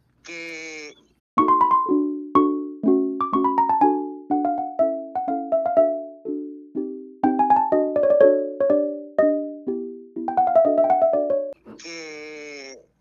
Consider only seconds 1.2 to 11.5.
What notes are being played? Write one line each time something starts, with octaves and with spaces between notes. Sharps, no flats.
A#3 D#4 F#4 A4 C#6
C6
B5
C6
D4 F#4 A4
D4 F#4 A4 C#6
A3 C#4 F#4
D6
A3 C#4 F#4 C#6
B5
A#5
A5
D4 F#4 A4 G#5
D4 F#4 A4 F#5
F5
F#5
C#4 E4 A4 E5
F#5
C#4 E4 A4 F5
E5
F5
D4 F#4 A4 E5
D4 F#4 A4
C4 D#4 G4
C4 D#4 G4 G5
G#5
G#5
A5
D4 F#4 A4 D#5
D5
C#5
D5
D4 F#4 A4 C#5
C#5
D4 G4 D5
D4 G4 D#5
B3 E4 G4
B3 E4 G4
G5
F#5
F5
E5
D4 F#4 A4 D#5
E5
G5
F#5
E5
D4 F#4 A4 D5
C#5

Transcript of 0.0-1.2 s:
que